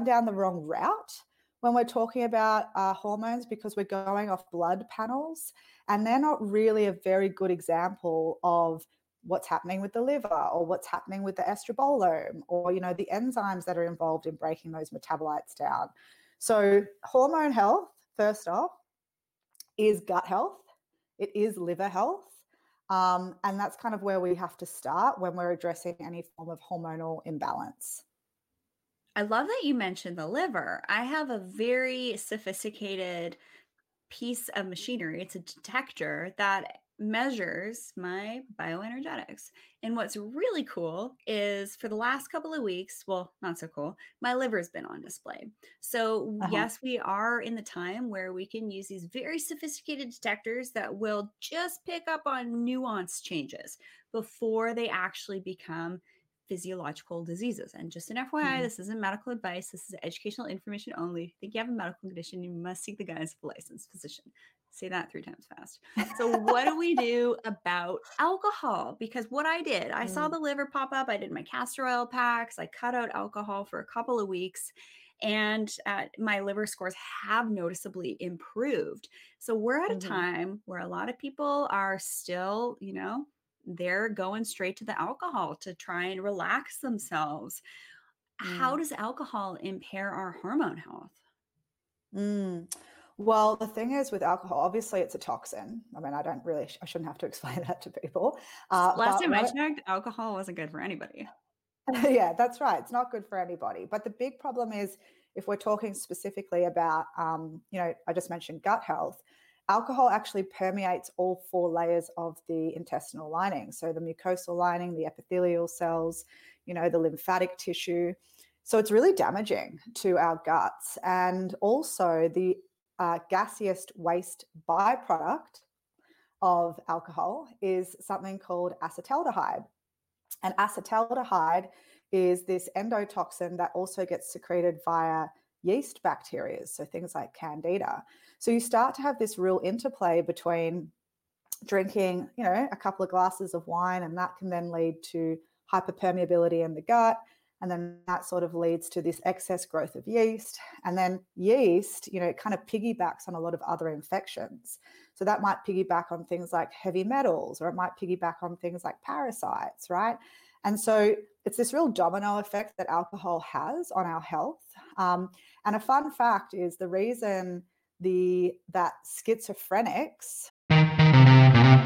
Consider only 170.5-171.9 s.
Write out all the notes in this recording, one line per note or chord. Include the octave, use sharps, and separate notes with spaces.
D#3
D#3
C3
C3
A#2
C3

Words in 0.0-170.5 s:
down the wrong route when we're talking about hormones because we're going off blood panels. And they're not really a very good example of what's happening with the liver or what's happening with the estrobolome or you know the enzymes that are involved in breaking those metabolites down. So hormone health first off is gut health. It is liver health. Um, and that's kind of where we have to start when we're addressing any form of hormonal imbalance. I love that you mentioned the liver. I have a very sophisticated piece of machinery. It's a detector that measures my bioenergetics. And what's really cool is for the last couple of weeks, well, not so cool, my liver's been on display. So, uh-huh. yes, we are in the time where we can use these very sophisticated detectors that will just pick up on nuance changes before they actually become physiological diseases. And just an FYI, mm-hmm. this isn't medical advice. This is educational information only. If you think you have a medical condition, you must seek the guidance of a licensed physician. Say that three times fast. So, what do we do about alcohol? Because what I did, I mm. saw the liver pop up. I did my castor oil packs. I cut out alcohol for a couple of weeks, and uh, my liver scores have noticeably improved. So, we're at mm-hmm. a time where a lot of people are still, you know, they're going straight to the alcohol to try and relax themselves. Mm. How does alcohol impair our hormone health? Mm. Well, the thing is with alcohol, obviously it's a toxin. I mean, I don't really, I shouldn't have to explain that to people. Uh, Last time I checked, alcohol wasn't good for anybody. yeah, that's right. It's not good for anybody. But the big problem is if we're talking specifically about, um, you know, I just mentioned gut health, alcohol actually permeates all four layers of the intestinal lining. So the mucosal lining, the epithelial cells, you know, the lymphatic tissue. So it's really damaging to our guts. And also the uh, gaseous waste byproduct of alcohol is something called acetaldehyde. And acetaldehyde is this endotoxin that also gets secreted via yeast bacteria, so things like candida. So you start to have this real interplay between drinking, you know, a couple of glasses of wine, and that can then lead to hyperpermeability in the gut. And then that sort of leads to this excess growth of yeast. And then yeast, you know, it kind of piggybacks on a lot of other infections. So that might piggyback on things like heavy metals, or it might piggyback on things like parasites, right? And so it's this real domino effect that alcohol has on our health. Um, and a fun fact is the reason the that schizophrenics